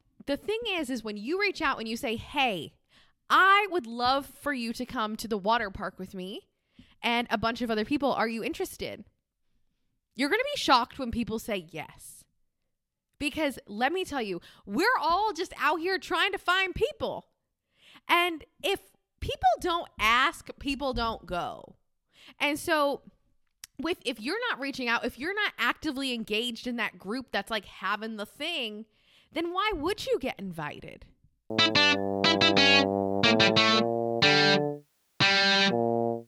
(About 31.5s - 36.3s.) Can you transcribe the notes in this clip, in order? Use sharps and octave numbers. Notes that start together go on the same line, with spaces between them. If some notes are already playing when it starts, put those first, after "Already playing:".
Already playing: A2
E4
G2 D4
E4
E4
C#4
A2 A#3
G3
A3
A#2
D3 G3
G3
A#2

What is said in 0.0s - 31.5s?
the thing is, is when you reach out and you say, hey, I would love for you to come to the water park with me and a bunch of other people. Are you interested? You're going to be shocked when people say yes. Because let me tell you, we're all just out here trying to find people. And if people don't ask, people don't go. And so with if you're not reaching out, if you're not actively engaged in that group that's like having the thing, then why would you get invited?